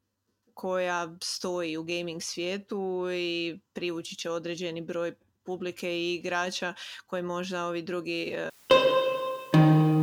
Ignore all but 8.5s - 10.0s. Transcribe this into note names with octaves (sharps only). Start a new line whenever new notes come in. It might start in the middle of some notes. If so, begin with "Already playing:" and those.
C5
D#3